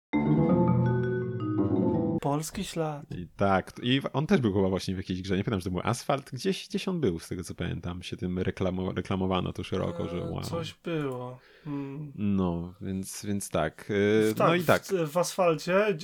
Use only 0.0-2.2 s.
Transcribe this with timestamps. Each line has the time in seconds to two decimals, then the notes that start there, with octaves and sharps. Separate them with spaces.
0.13 D2 D3 A3
0.25 D#2 D#3
0.31 F#3
0.37 E2 E3
0.49 F2 B2 F3
0.68 B2
0.86 F#4
1.03 F#4
1.22 A2
1.40 D#4
1.58 G2 G3 A3
1.70 F#2 F#3
1.76 A3
1.82 F2 F3
1.94 E3 G3